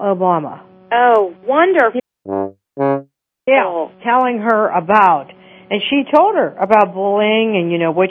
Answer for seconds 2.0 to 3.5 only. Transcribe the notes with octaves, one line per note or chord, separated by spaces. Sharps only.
G2
C#3